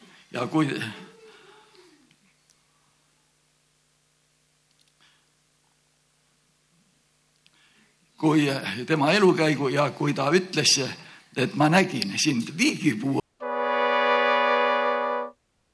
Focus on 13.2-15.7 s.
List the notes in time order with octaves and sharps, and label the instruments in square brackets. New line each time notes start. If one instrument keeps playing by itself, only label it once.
[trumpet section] B3 G#4 B4 C#5 D5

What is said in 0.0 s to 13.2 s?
ja kui kui tema elukäigu ja kui ta ütles, et ma nägin sind viigipuu